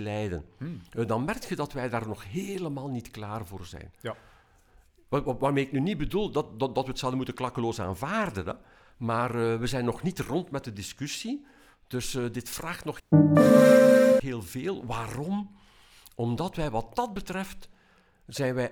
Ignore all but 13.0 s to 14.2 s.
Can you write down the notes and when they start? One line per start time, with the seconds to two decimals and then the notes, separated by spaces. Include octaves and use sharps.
13.12 G2 D#3 D4
13.37 A3 B3 C5 D5